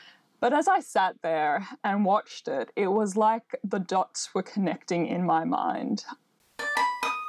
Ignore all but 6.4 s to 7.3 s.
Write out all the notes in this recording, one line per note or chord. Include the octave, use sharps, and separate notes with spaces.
D5
B5
D#6